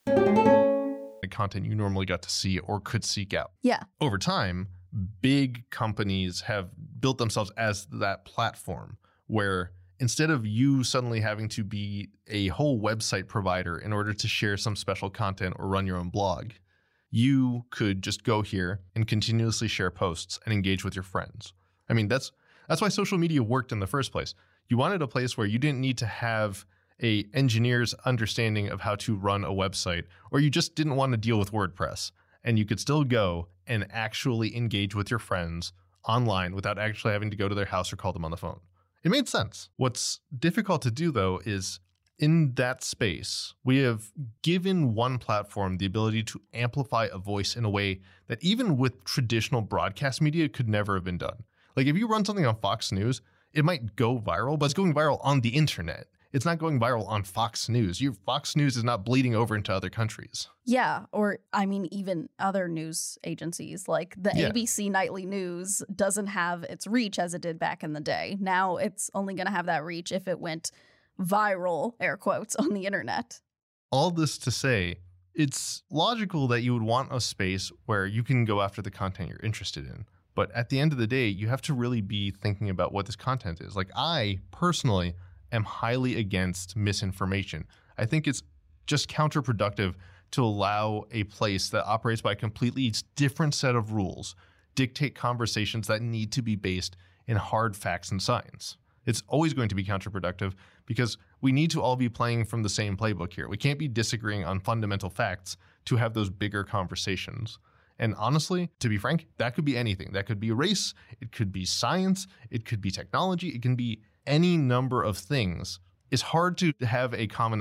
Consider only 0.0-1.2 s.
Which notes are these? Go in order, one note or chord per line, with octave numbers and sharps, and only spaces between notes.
C#4
G4
G#3
A4
C#4